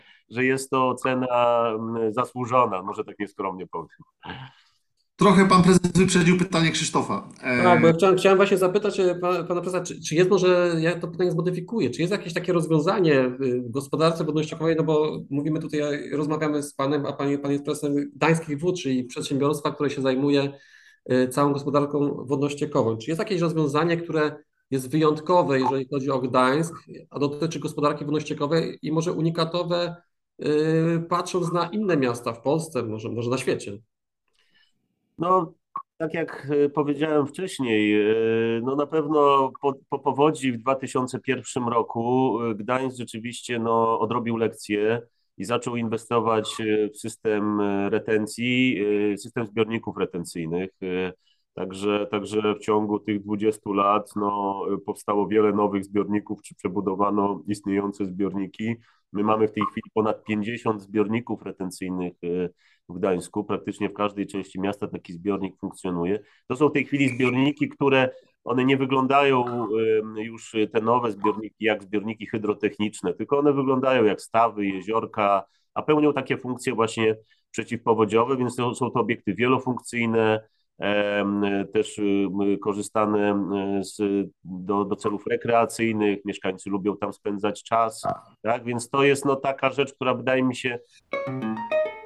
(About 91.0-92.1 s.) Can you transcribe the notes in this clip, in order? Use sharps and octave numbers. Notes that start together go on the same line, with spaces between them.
C#5
C3
A2
A#5
D#5
A4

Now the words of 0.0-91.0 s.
że jest to cena zasłużona, może tak nieskromnie powiem. Trochę pan prezes wyprzedził pytanie Krzysztofa. E, tak, bo ja chciałem, chciałem właśnie zapytać e, pana, prezesa, czy, czy, jest może, ja to pytanie zmodyfikuję, czy jest jakieś takie rozwiązanie w gospodarce wodno-ściekowej, no bo mówimy tutaj, rozmawiamy z panem, a pan, pan jest prezesem Gdańskich Wód, czyli przedsiębiorstwa, które się zajmuje e, całą gospodarką wodno-ściekową. Czy jest jakieś rozwiązanie, które jest wyjątkowe, jeżeli chodzi o Gdańsk, a dotyczy gospodarki wodno-ściekowej i może unikatowe, patrząc na inne miasta w Polsce, może, może na świecie? No, tak jak e, powiedziałem wcześniej, e, no na pewno po, po powodzi w 2001 roku e, Gdańsk rzeczywiście no, odrobił lekcję i zaczął inwestować w system retencji, system zbiorników retencyjnych. Także, także w ciągu tych 20 lat no, powstało wiele nowych zbiorników, czy przebudowano istniejące zbiorniki. My mamy w tej chwili ponad 50 zbiorników retencyjnych w Gdańsku. Praktycznie w każdej części miasta taki zbiornik funkcjonuje. To są w tej chwili zbiorniki, które one nie wyglądają już te nowe zbiorniki jak zbiorniki hydrotechniczne, tylko one wyglądają jak stawy, jeziorka, a pełnią takie funkcje właśnie przeciwpowodziowe, więc są to obiekty wielofunkcyjne, też y, korzystane z, do, do celów rekreacyjnych, mieszkańcy lubią tam spędzać czas, tak, więc to jest no taka rzecz, która wydaje mi się